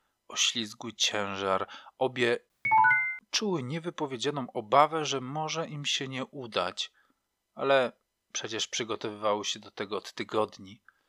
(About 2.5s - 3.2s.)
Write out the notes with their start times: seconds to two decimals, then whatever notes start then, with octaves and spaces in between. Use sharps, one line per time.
2.65 C#7
2.71 A5
2.78 B5
2.84 F#6
2.90 C7